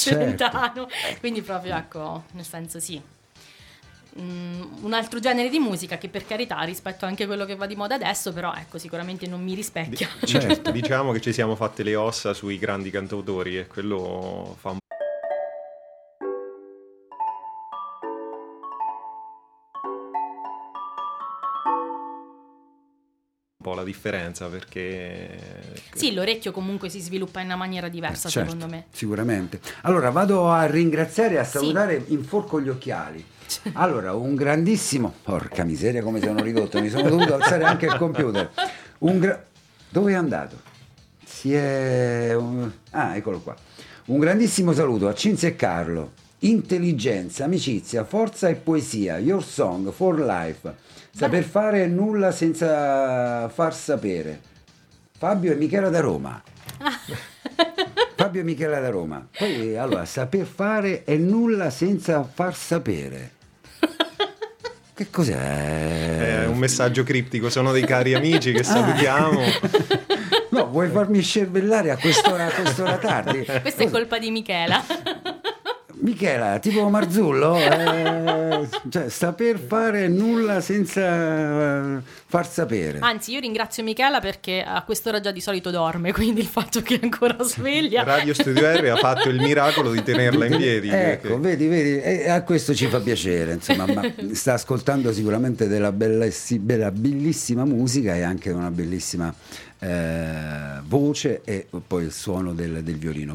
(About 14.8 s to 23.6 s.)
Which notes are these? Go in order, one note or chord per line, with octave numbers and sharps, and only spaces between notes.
E5
D5
E5
D5 F#5
D4 G4 B4
B5
A5
G5 B5
B5 D6
C#4 E4 A4 C#5 G5 B5
G5 B5
C#6
B5
A5
G5 B5
C#6
C#4 G4 B4 G5 B5
F#5 A5
G5 B5
B5 D6
B5 D6
C#6 E6
C#6 E6
D6
C#4 E4 B4 A5 C#6